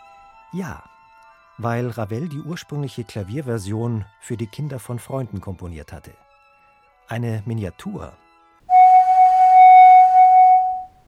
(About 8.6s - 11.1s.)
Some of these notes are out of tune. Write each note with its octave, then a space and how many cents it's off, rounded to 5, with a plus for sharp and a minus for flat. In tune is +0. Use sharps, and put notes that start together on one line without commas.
F#5 +5